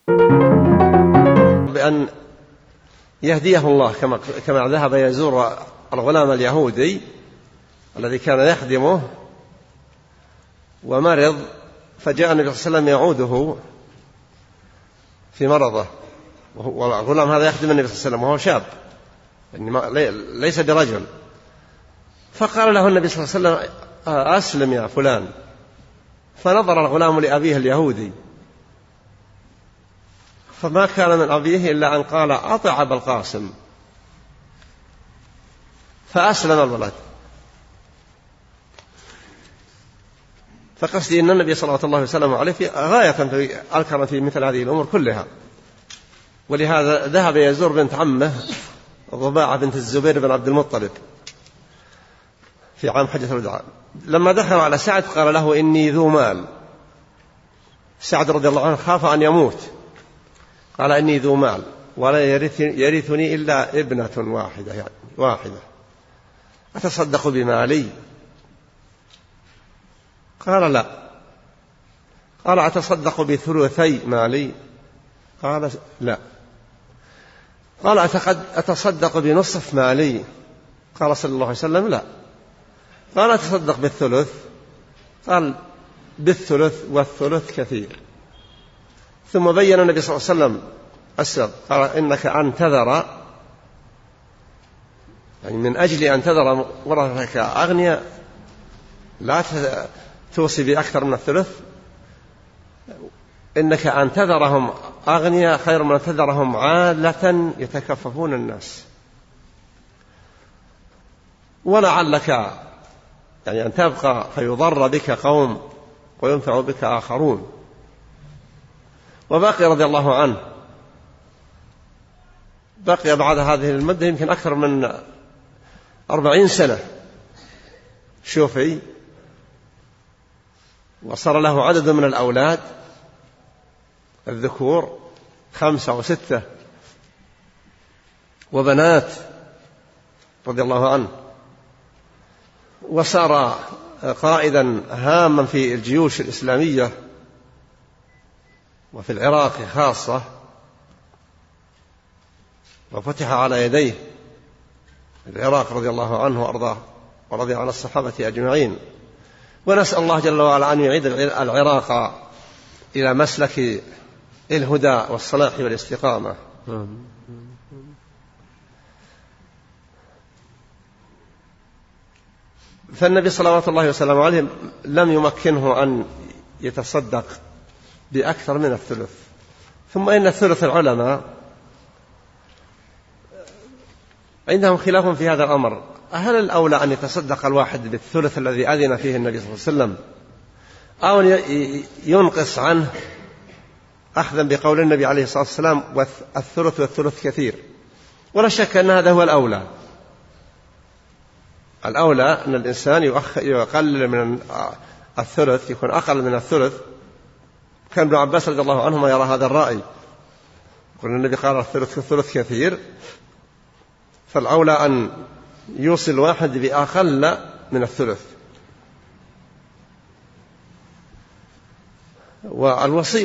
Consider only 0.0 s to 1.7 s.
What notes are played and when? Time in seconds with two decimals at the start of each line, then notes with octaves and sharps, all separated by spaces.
0.08 F3 A#4
0.19 A#4
0.29 C#3 A#4
0.40 C5
0.51 F2 A4
0.65 F4
0.72 F2
0.80 F#4
0.93 F3 F#4
1.14 C#3 F#4
1.25 C#5
1.36 F#2 C5